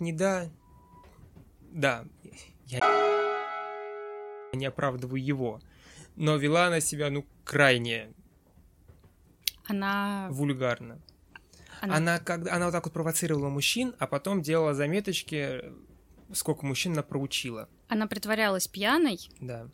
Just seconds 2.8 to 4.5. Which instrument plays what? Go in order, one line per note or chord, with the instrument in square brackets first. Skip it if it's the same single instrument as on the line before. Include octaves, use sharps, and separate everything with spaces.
[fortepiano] G#4 E5 F#5